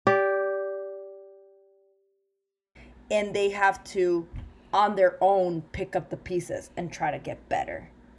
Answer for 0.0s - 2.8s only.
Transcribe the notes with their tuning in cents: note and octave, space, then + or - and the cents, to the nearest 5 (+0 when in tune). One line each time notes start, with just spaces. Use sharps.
G4 +0 D5 -20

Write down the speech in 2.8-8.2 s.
and they have to on their own pick up the pieces and try to get better